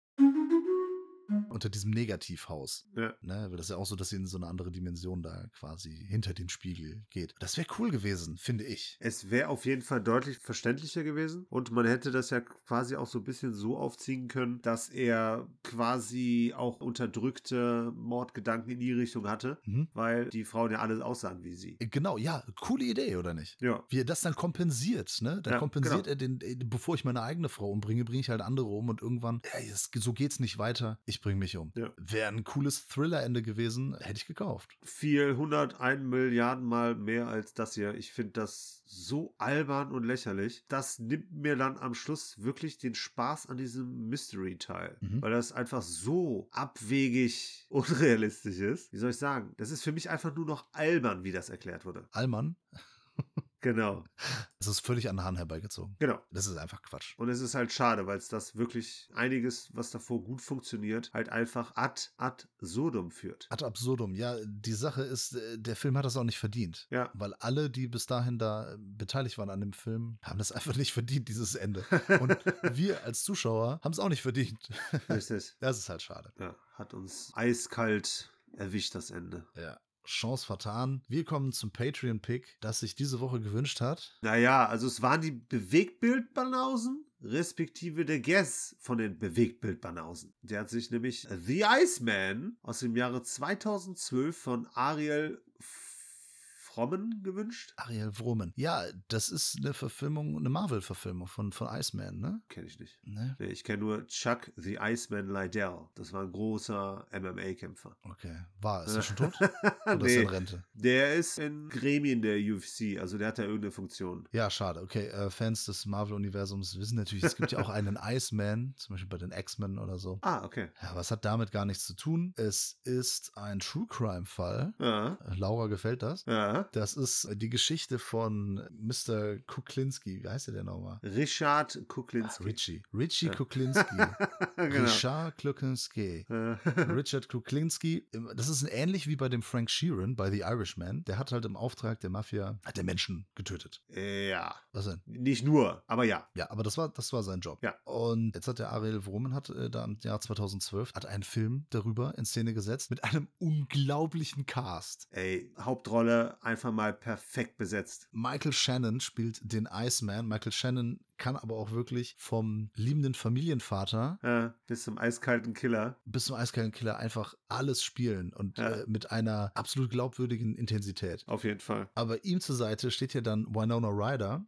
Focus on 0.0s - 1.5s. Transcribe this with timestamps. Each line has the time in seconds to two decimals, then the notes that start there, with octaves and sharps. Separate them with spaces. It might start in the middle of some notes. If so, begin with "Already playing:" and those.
0.18 C#4
0.34 D#4
0.50 E4
0.65 F#4
1.28 G#3